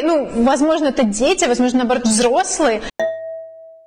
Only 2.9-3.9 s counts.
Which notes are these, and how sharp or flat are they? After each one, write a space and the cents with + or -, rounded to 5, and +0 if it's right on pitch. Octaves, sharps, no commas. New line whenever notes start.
E5 -25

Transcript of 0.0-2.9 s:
ну, возможно, это дети, возможно, наоборот, взрослые,